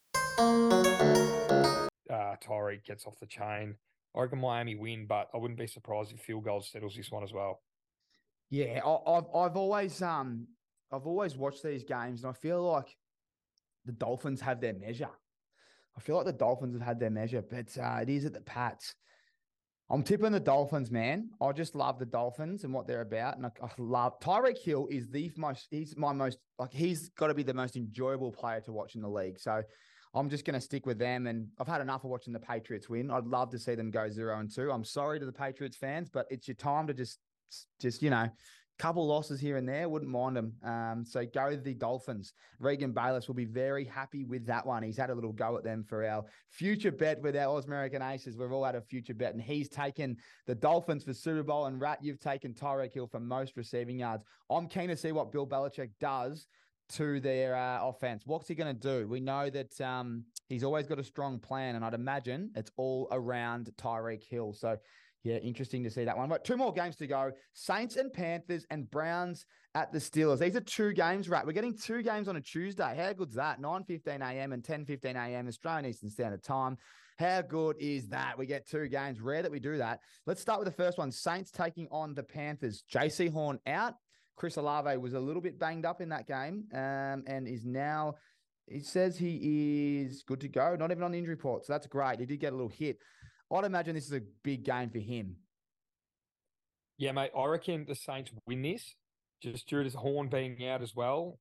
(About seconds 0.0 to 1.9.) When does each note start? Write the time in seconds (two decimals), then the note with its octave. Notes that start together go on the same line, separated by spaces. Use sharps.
0.15 C5
0.38 A#3
0.71 F#3
0.84 C#5
1.00 D2
1.15 A#4
1.49 C#2
1.64 D#4